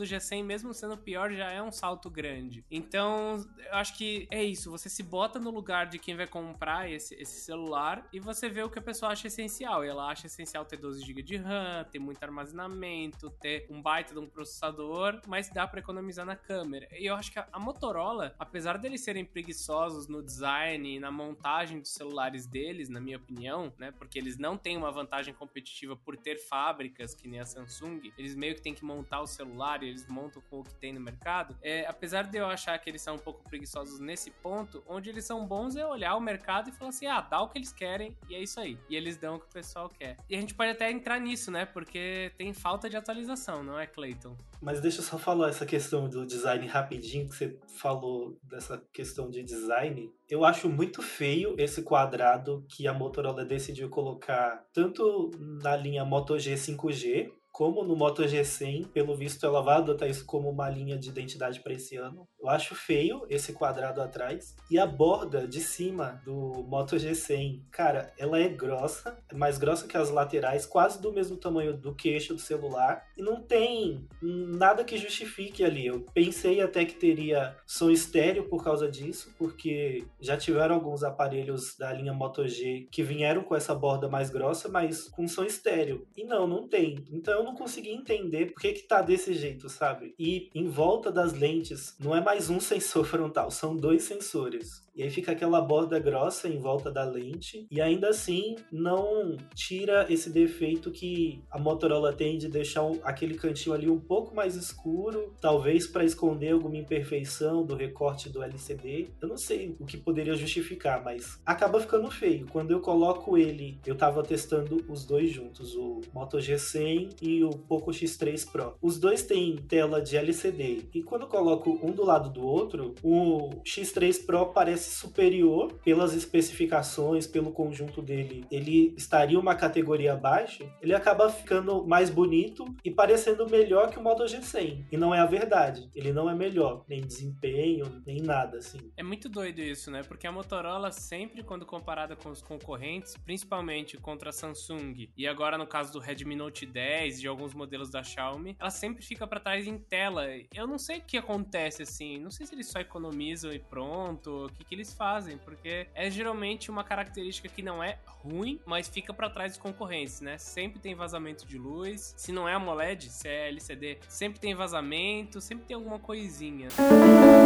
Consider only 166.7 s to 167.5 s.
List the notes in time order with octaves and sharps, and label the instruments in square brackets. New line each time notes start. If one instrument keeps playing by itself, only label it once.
[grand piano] C#4
[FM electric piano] A3 [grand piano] D4
[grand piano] E4
[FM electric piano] A3 [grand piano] D4
[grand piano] D4
[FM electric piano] C#4 [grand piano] E4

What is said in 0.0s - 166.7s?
G100, mesmo sendo pior, já é um salto grande. Então, eu acho que é isso. Você se bota no lugar de quem vai comprar esse, esse celular e você vê o que a pessoa acha essencial. E ela acha essencial ter 12 GB de RAM, ter muito armazenamento, ter um baita de um processador, mas dá para economizar na câmera. E eu acho que a, a Motorola, apesar deles serem preguiçosos no design e na montagem dos celulares deles, na minha opinião, né? Porque eles não têm uma vantagem competitiva por ter fábricas que nem a Samsung. Eles meio que têm que montar o celular e eles montam com o que tem no mercado. É, apesar de eu achar que eles são um pouco preguiçosos nesse ponto, onde eles são bons é olhar o mercado e falar assim: ah, dá o que eles querem e é isso aí. E eles dão o que o pessoal quer. E a gente pode até entrar nisso, né? Porque tem falta de atualização, não é, Clayton? Mas deixa eu só falar essa questão do design rapidinho, que você falou dessa questão de design. Eu acho muito feio esse quadrado que a Motorola decidiu colocar tanto na linha Moto G 5G como no Moto G100, pelo visto ela vai adotar isso como uma linha de identidade para esse ano. Eu acho feio esse quadrado atrás. E a borda de cima do Moto G100, cara, ela é grossa, é mais grossa que as laterais, quase do mesmo tamanho do queixo do celular. E não tem nada que justifique ali. Eu pensei até que teria som estéreo por causa disso, porque já tiveram alguns aparelhos da linha Moto G que vieram com essa borda mais grossa, mas com som estéreo. E não, não tem. Então eu não consegui entender por que que tá desse jeito, sabe? E em volta das lentes, não é mais um sensor frontal, são dois sensores. E aí fica aquela borda grossa em volta da lente e ainda assim não tira esse defeito que a Motorola tem de deixar aquele cantinho ali um pouco mais escuro, talvez para esconder alguma imperfeição do recorte do LCD. Eu não sei o que poderia justificar, mas acaba ficando feio. Quando eu coloco ele, eu tava testando os dois juntos, o Moto G100 e o Poco X3 Pro. Os dois têm tela de LCD e quando eu coloco um do lado do outro, o X3 Pro parece parece superior pelas especificações, pelo conjunto dele, ele estaria uma categoria abaixo, ele acaba ficando mais bonito e parecendo melhor que o Moto G100. E não é a verdade. Ele não é melhor, nem desempenho, nem nada assim. É muito doido isso, né? Porque a Motorola sempre quando comparada com os concorrentes, principalmente contra a Samsung e agora no caso do Redmi Note 10 e alguns modelos da Xiaomi, ela sempre fica para trás em tela. Eu não sei o que acontece assim, não sei se eles só economizam e pronto, o que que eles fazem, porque é geralmente uma característica que não é ruim, mas fica para trás dos concorrentes, né? Sempre tem vazamento de luz. Se não é AMOLED, se é LCD, sempre tem vazamento, sempre tem alguma coisinha,